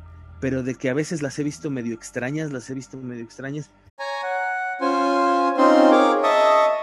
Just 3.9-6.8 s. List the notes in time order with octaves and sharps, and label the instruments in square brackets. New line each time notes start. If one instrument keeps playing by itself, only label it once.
[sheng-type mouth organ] C#5 G#5 A#5
F#5
C#4 F4 C5 G#5
C4 C#4 D#4 F4 C5 C6
G#4 A#4 C#5 D6
D#5 E5 A5 C#6 D#6